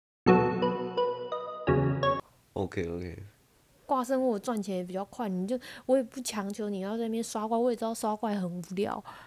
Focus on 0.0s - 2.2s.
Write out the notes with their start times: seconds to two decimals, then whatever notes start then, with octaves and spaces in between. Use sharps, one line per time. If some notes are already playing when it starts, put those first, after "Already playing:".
0.26 B2 F#3 B3 A4
0.62 B4
0.97 B4
1.32 D#5
1.67 E2 C#3 F#3 C#4
2.03 C#5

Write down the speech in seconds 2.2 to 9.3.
OK OK，挂生活赚钱也比较快，你就我也不强求你要在那边刷怪，我也知道刷怪很无聊，